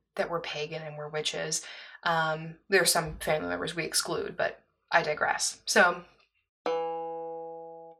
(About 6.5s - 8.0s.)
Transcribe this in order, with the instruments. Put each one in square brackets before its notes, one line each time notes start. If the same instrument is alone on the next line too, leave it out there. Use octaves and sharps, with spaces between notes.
[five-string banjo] E3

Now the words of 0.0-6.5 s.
that we're pagan and we're witches. Um, there are some family members we exclude, but I digress. So